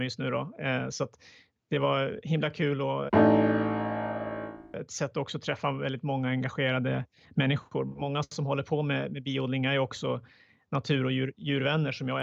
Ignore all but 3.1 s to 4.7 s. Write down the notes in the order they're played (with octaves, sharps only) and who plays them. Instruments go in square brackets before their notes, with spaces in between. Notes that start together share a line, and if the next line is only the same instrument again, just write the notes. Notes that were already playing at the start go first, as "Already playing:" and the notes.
[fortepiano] A1 A3 D4 D#4